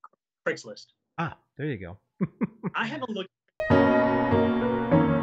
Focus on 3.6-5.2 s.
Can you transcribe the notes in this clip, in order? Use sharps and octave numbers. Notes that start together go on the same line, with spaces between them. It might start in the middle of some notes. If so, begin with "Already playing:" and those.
Already playing: D#5
B2 A#3 C#4
B2 A#3 C#4
B4
F2 D#3 A#3 C#4 C#5